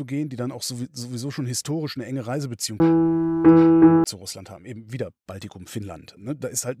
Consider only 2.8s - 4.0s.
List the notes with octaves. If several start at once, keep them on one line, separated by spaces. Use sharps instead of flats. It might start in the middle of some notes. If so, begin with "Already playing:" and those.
Already playing: E3
E3
E3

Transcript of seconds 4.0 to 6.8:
zu Russland haben. Eben wieder Baltikum, Finnland. Ne? Da ist halt